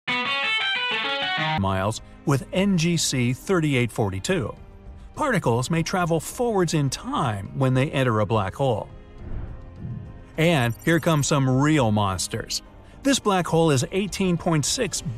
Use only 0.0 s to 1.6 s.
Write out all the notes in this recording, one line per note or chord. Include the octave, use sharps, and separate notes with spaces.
B3
C#4
A4
G5
B4
A3
C#4
F#4
D#3